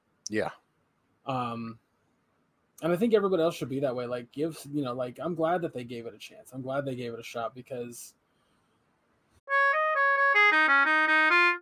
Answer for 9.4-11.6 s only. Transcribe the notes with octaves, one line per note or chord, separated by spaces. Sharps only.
C#5
D#5
C#5
C#5
G#4
D#4
C#4
D#4
D#4
F4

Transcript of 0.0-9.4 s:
Yeah. Um, and I think everybody else should be that way. Like, give you know, like I'm glad that they gave it a chance. I'm glad they gave it a shot because